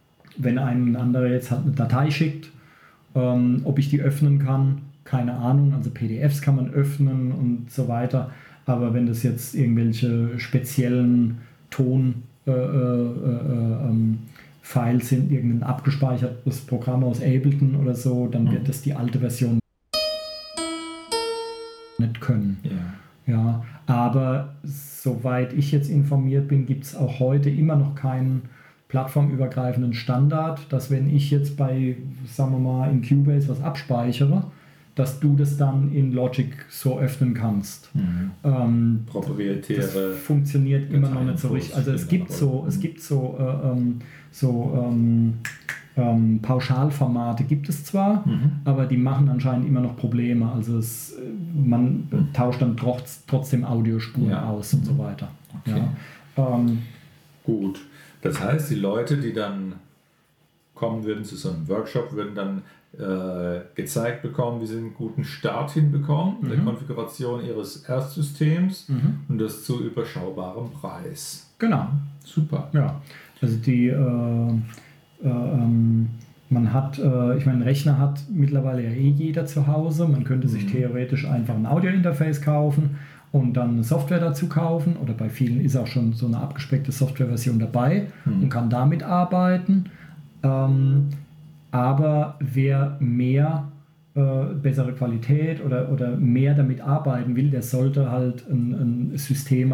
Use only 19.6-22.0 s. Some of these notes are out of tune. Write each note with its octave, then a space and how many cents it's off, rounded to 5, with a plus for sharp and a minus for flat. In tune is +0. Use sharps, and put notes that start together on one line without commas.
D#5 +5
E4 -15
A#4 -40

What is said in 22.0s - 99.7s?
nicht können. Ja. Ja, aber soweit ich jetzt informiert bin, gibt es auch heute immer noch keinen plattformübergreifenden Standard, dass wenn ich jetzt bei, sagen wir mal, in Cubase was abspeichere, dass du das dann in Logic so öffnen kannst. Ähm, das Proprietäre. funktioniert immer noch nicht so richtig. Also es gibt so, es gibt so, äh, ähm, so ähm, ähm, Pauschalformate gibt es zwar, Mhm. aber die machen anscheinend immer noch Probleme. Also es, äh, man tauscht dann trotz, trotzdem Audiospuren Ja. aus und so weiter. Okay. Ja. Ähm, Gut. Das heißt, die Leute, die dann kommen würden zu so einem Workshop, würden dann äh, gezeigt bekommen, wie sie einen guten Start hinbekommen, der Konfiguration ihres Erstsystems und das zu überschaubarem Preis. genau. Super. Ja, also die, äh, äh, ähm, man hat, äh, ich meine, einen Rechner hat mittlerweile ja eh jeder zu Hause. Man könnte sich theoretisch einfach ein Audio-Interface kaufen und dann eine Software dazu kaufen. Oder bei vielen ist auch schon so eine abgespeckte Softwareversion dabei und kann damit arbeiten. Ähm, aber wer mehr äh, bessere Qualität oder, oder mehr damit arbeiten will, der sollte halt ein, ein System